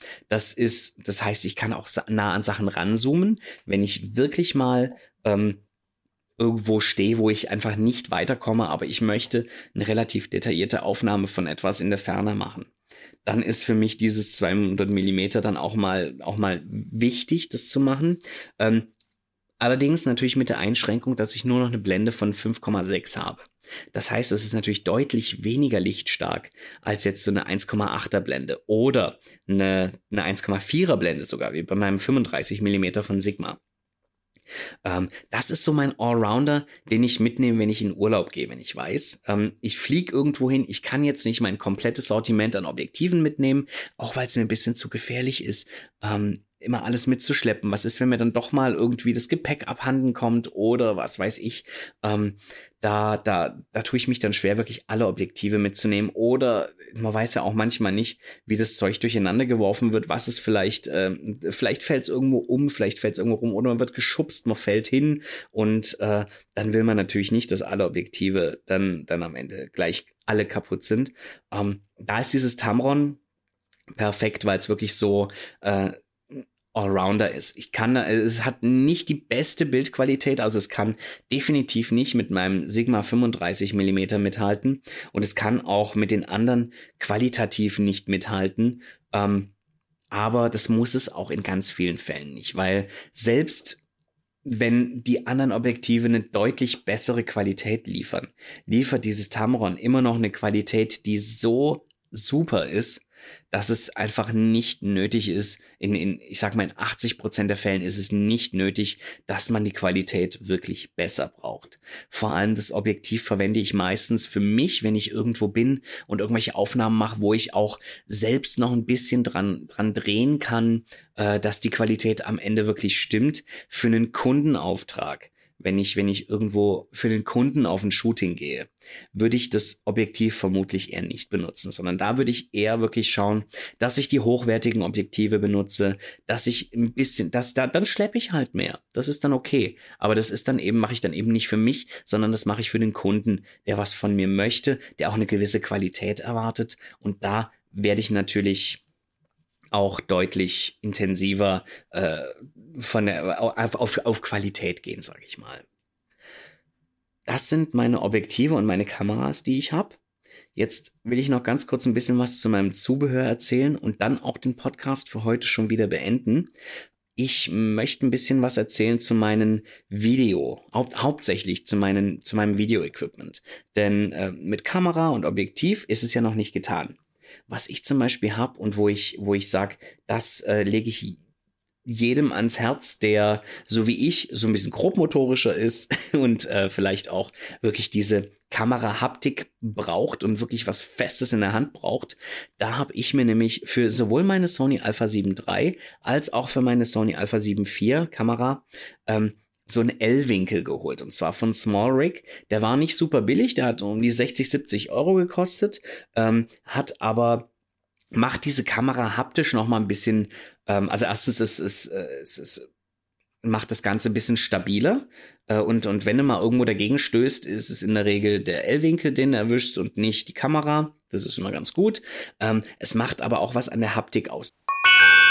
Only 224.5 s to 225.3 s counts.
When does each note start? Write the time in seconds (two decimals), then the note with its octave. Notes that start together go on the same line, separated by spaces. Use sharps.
224.69 C#6
224.84 C#6 F#6 C#7 E7 F#7
224.98 F#6 G6
225.13 E7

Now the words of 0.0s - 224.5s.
das ist, das heißt, ich kann auch nah an Sachen ranzoomen, wenn ich wirklich mal ähm, irgendwo stehe, wo ich einfach nicht weiterkomme, aber ich möchte eine relativ detaillierte Aufnahme von etwas in der Ferne machen. Dann ist für mich dieses 200 Millimeter dann auch mal, auch mal wichtig, das zu machen. Ähm, allerdings natürlich mit der Einschränkung, dass ich nur noch eine Blende von 5,6 habe. Das heißt, es ist natürlich deutlich weniger lichtstark als jetzt so eine 1,8er Blende oder eine, eine 1,4er Blende sogar, wie bei meinem 35 Millimeter von Sigma. Ähm, das ist so mein Allrounder, den ich mitnehme, wenn ich in Urlaub gehe, wenn ich weiß, ähm, ich fliege irgendwo hin, ich kann jetzt nicht mein komplettes Sortiment an Objektiven mitnehmen, auch weil es mir ein bisschen zu gefährlich ist. Ähm, immer alles mitzuschleppen. Was ist, wenn mir dann doch mal irgendwie das Gepäck abhanden kommt oder was weiß ich? Ähm, da, da, da tue ich mich dann schwer, wirklich alle Objektive mitzunehmen. Oder man weiß ja auch manchmal nicht, wie das Zeug durcheinander geworfen wird, was es vielleicht, ähm, vielleicht fällt es irgendwo um, vielleicht fällt es irgendwo rum oder man wird geschubst, man fällt hin und äh, dann will man natürlich nicht, dass alle Objektive dann, dann am Ende gleich alle kaputt sind. Ähm, da ist dieses Tamron perfekt, weil es wirklich so äh, Allrounder ist. Ich kann, es hat nicht die beste Bildqualität, also es kann definitiv nicht mit meinem Sigma 35 Millimeter mithalten und es kann auch mit den anderen qualitativ nicht mithalten. Ähm, aber das muss es auch in ganz vielen Fällen nicht, weil selbst wenn die anderen Objektive eine deutlich bessere Qualität liefern, liefert dieses Tamron immer noch eine Qualität, die so super ist, dass es einfach nicht nötig ist, in, in ich sag mal, in 80 Prozent der Fällen ist es nicht nötig, dass man die Qualität wirklich besser braucht. Vor allem das Objektiv verwende ich meistens für mich, wenn ich irgendwo bin und irgendwelche Aufnahmen mache, wo ich auch selbst noch ein bisschen dran, dran drehen kann, äh, dass die Qualität am Ende wirklich stimmt, für einen Kundenauftrag wenn ich, wenn ich irgendwo für den Kunden auf ein Shooting gehe, würde ich das Objektiv vermutlich eher nicht benutzen, sondern da würde ich eher wirklich schauen, dass ich die hochwertigen Objektive benutze, dass ich ein bisschen, dass da, dann schleppe ich halt mehr. Das ist dann okay. Aber das ist dann eben, mache ich dann eben nicht für mich, sondern das mache ich für den Kunden, der was von mir möchte, der auch eine gewisse Qualität erwartet. Und da werde ich natürlich auch deutlich intensiver äh, von der, auf, auf, auf Qualität gehen, sage ich mal. Das sind meine Objektive und meine Kameras, die ich habe. Jetzt will ich noch ganz kurz ein bisschen was zu meinem Zubehör erzählen und dann auch den Podcast für heute schon wieder beenden. Ich möchte ein bisschen was erzählen zu meinen Video, haupt, hauptsächlich zu meinen, zu meinem Video-Equipment. Denn äh, mit Kamera und Objektiv ist es ja noch nicht getan. Was ich zum Beispiel habe und wo ich, wo ich sag, das äh, lege ich jedem ans Herz, der so wie ich so ein bisschen grobmotorischer ist und äh, vielleicht auch wirklich diese Kamera-Haptik braucht und wirklich was Festes in der Hand braucht. Da habe ich mir nämlich für sowohl meine Sony Alpha 7 III als auch für meine Sony Alpha 7 IV Kamera ähm, so einen L-Winkel geholt und zwar von Small Rig. Der war nicht super billig, der hat um die 60, 70 Euro gekostet, ähm, hat aber macht diese Kamera haptisch noch mal ein bisschen, ähm, also erstens ist es, äh, es, es macht das Ganze ein bisschen stabiler. Äh, und, und wenn du mal irgendwo dagegen stößt, ist es in der Regel der L-Winkel, den du erwischst und nicht die Kamera. Das ist immer ganz gut. Ähm, es macht aber auch was an der Haptik aus.